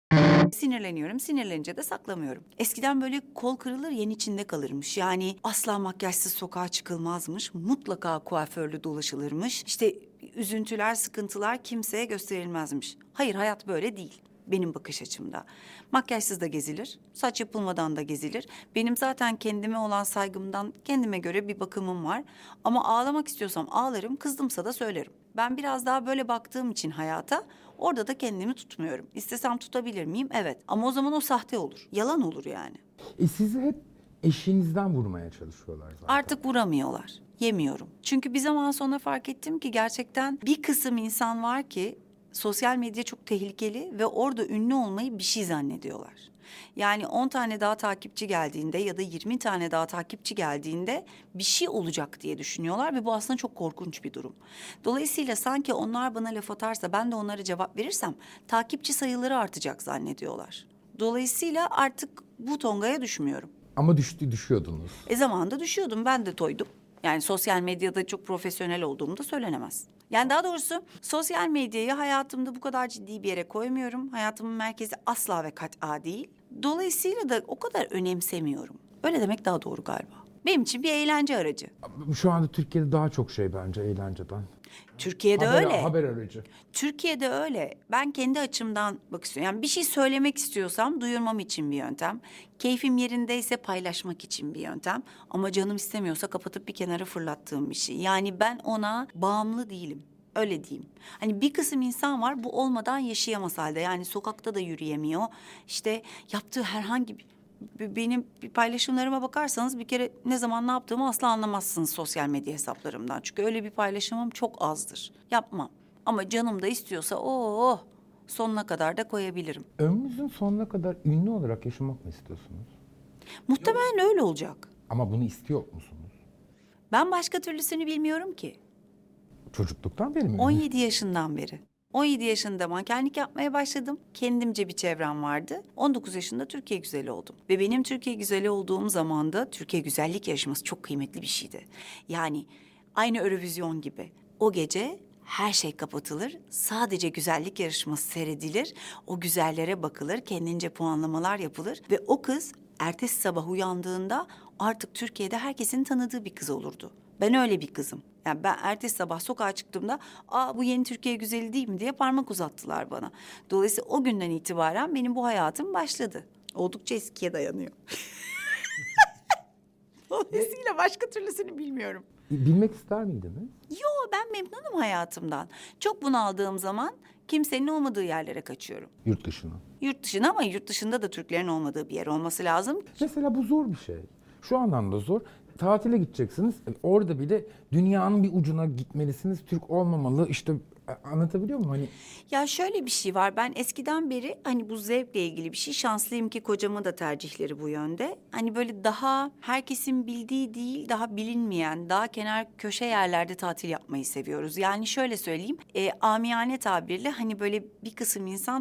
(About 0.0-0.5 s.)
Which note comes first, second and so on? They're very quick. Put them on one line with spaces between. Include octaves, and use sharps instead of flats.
D#3 D4 F3